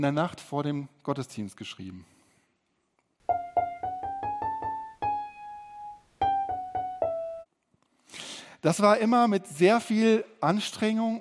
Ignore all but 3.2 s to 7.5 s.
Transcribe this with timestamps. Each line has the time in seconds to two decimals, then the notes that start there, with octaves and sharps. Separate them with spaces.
3.29 F5
3.57 F5
3.83 F#5
4.03 G5
4.23 G#5
4.42 A5
4.62 A5
5.02 G#5
6.21 G5
6.49 F#5
6.75 F#5
7.02 E5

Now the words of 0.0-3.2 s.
der Nacht vor dem Gottesdienst geschrieben.